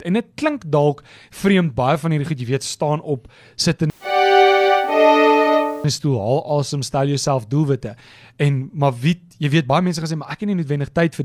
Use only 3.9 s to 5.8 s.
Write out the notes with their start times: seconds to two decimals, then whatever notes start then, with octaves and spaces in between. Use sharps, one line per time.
4.05 G4 D5 F#5
4.85 D4 A4 D#5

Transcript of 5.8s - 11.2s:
'n stoel, haal asem, stel jouself doelwitte. En maar wie jy weet baie mense gesê maar ek het nie noodwendig tyd vir